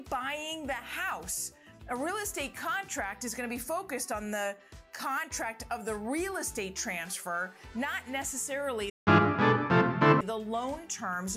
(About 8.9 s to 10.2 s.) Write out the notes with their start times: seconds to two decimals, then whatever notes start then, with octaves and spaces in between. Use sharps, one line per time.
9.07 G#2 E3 G#3 D4 F4
9.38 B2 G#3 D4 A4
9.70 C3 F3 A3
10.01 D3 A3 C4 E4